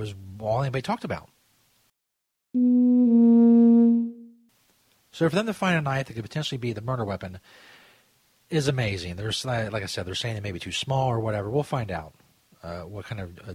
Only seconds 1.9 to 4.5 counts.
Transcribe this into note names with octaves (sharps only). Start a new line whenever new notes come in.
B3
A#3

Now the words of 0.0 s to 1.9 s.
was all anybody talked about.